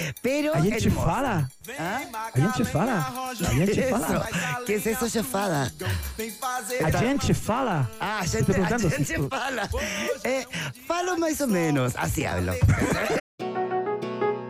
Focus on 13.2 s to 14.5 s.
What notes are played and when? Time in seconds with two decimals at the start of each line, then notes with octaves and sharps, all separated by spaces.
13.40 B2 F#3 A3 F#4
13.55 F#4
13.71 F#4
13.86 G#4
14.02 B2 F#3 A3
14.21 G#4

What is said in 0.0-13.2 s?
pero. Ahí en hermosa. Chefada. ¿Ah? Ahí en Chefada. Ahí en ¿Qué es eso? Chefada. ¿Qué es eso, chefada? Ah, Estoy gente, preguntando gente si fala. Eh, falo más o menos, así hablo.